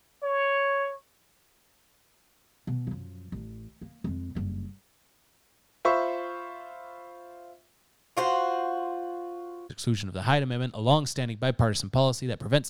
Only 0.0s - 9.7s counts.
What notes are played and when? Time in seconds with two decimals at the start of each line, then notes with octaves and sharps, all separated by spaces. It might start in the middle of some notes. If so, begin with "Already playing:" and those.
0.23 C#5
2.67 B2
2.87 F#2 F3
3.32 A1
3.81 A#3
4.04 F2 G#3
4.35 F#1 G2
5.85 F4 C5 E5 B5 C#6
8.17 F4 F#4 C5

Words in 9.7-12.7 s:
exclusion of the Hyde Amendment, a long standing bipartisan policy that prevents